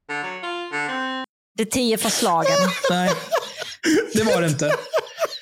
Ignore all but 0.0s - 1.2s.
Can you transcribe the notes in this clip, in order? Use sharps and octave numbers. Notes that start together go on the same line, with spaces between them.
D3
F#3
F4
D3
C4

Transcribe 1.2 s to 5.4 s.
de tio förslagen. nej, det var det inte.